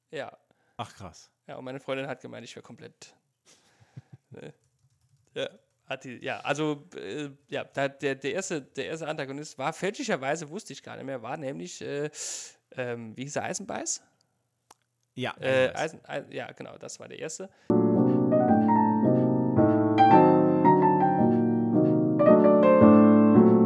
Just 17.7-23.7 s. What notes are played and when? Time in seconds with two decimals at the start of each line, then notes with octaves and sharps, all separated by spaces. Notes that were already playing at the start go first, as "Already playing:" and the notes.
Already playing: A#2 F#3 A3 D4
17.94 C3 F#3 A#3 D4
18.32 D#5
18.40 F#5
18.48 A2 A3 D4 G5
18.68 A#5
18.76 A5
19.02 C3 F#3 A#3 D#4
19.56 A2 A3 D#4
19.98 G5
20.10 D#3 F#3 C4 D#4 A5
20.64 D3 F#3 C4 D#4 A#5
20.82 A5
21.00 G5
21.18 A#2 F#3 A#3 D#4
21.72 C3 D#3 F#3 A#3 D#4
22.19 D5
22.26 F#3 A3 D4 D#5
22.44 D5
22.63 C5
22.81 A2 A3 D4
23.34 A#2 F#3 A3 C4